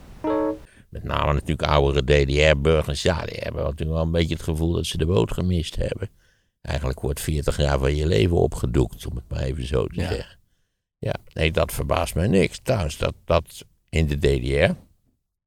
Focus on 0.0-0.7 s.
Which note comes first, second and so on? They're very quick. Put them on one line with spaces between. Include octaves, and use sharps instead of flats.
D#4 A4 C#5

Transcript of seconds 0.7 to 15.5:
met name natuurlijk oudere DDR-burgers, ja, die hebben natuurlijk wel een beetje het gevoel dat ze de boot gemist hebben. Eigenlijk wordt 40 jaar van je leven opgedoekt, om het maar even zo te Ja. zeggen. Ja, nee, dat verbaast mij niks. Trouwens, dat, dat in de DDR,